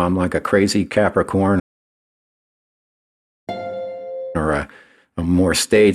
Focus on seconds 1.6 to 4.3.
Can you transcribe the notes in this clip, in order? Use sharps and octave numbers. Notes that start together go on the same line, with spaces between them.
A4 C5 F5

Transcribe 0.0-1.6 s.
I'm like a crazy Capricorn